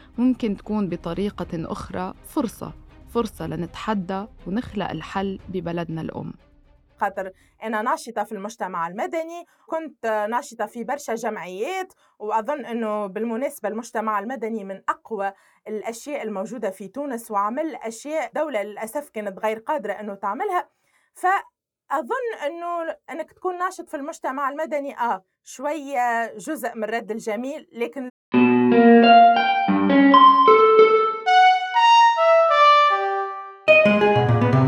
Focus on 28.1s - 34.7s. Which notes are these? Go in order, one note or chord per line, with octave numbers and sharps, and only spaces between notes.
B2
A#3
F5
G5
G2
C#4
C6
A4
A4
F#5
A#5
E5
D5
G4
D#5
G#3
G#4
B2
A#2
B3
C3